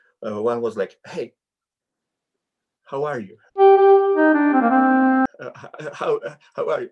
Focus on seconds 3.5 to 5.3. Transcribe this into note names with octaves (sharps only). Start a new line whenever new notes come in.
G4
G4
D#4
D4
C4
A#3
C4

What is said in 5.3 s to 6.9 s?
Uh, h- how how are you?